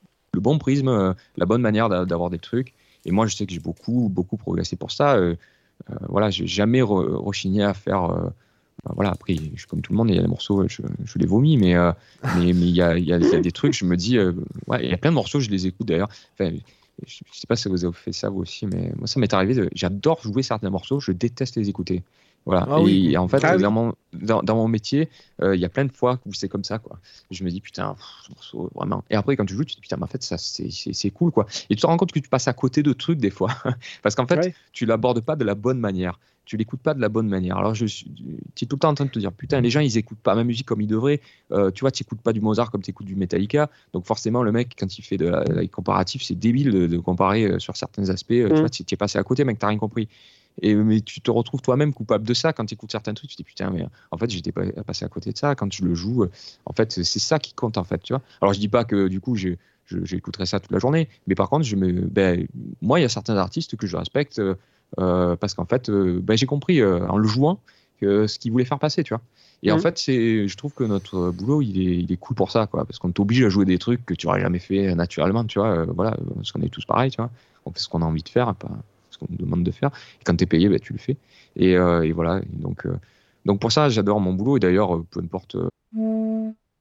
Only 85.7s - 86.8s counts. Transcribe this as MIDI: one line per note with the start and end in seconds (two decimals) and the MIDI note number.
85.93 86.48 57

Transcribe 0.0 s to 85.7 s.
le bon prisme, la bonne manière d'avoir des trucs. Et moi, je sais que j'ai beaucoup, beaucoup progressé pour ça. Euh, voilà, j'ai jamais rechigné à faire euh, voilà, après, je suis comme tout le monde, il y a des morceaux, je, je les vomis, mais mais il y, a, y, a, y, a, des trucs, je me dis, ouais, il y a plein de morceaux, je les écoute d'ailleurs. Enfin, je sais pas si vous avez fait ça vous aussi, mais moi ça m'est arrivé. J'adore jouer certains morceaux, je déteste les écouter. Voilà. Ah et, en fait, ah dans, mon, dans, dans, mon métier, euh, il y a plein de fois où c'est comme ça, quoi. Je me dis, putain, ce morceau, vraiment. Et après, quand tu joues, tu te dis, putain, mais en fait, ça, c'est cool, quoi. Et tu te rends compte que tu passes à côté de trucs, des fois. Parce qu'en fait, tu l'abordes pas de la bonne manière. Tu l'écoutes pas de la bonne manière. Alors, je suis, tu es tout le temps en train de te dire, putain, les gens, ils écoutent pas ma musique comme ils devraient. Euh, tu vois, tu écoutes pas du Mozart comme tu écoutes du Metallica. Donc, forcément, le mec, quand il fait de la, comparatif, c'est débile de, comparer euh, sur certains aspects. Tu mm. vois, tu es passé à côté, mec, t'as rien compris. Et, mais tu te retrouves toi-même coupable de ça quand tu écoutes certains trucs. Tu te dis putain, mais en fait, j'étais pas passé à côté de ça. Quand je le joue, en fait, c'est ça qui compte, en fait, tu vois. Alors, je dis pas que du coup, j'écouterai ça toute la journée, mais par contre, je me, ben, moi, il y a certains artistes que je respecte euh, parce qu'en fait, euh, ben, j'ai compris euh, en le jouant ce qu'ils voulaient faire passer, tu vois. Et en mmh. fait, c'est, je trouve que notre boulot, il est, il est cool pour ça, quoi, parce qu'on t'oblige à jouer des trucs que tu n'aurais jamais fait naturellement, tu vois. voilà, parce qu'on est tous pareils, tu vois. On fait ce qu'on a envie de faire, pas qu'on nous demande de faire. Et quand tu es payé, bah, tu le fais. Et, euh, et voilà. donc, euh, donc pour ça, j'adore mon boulot. Et d'ailleurs, euh, peu importe,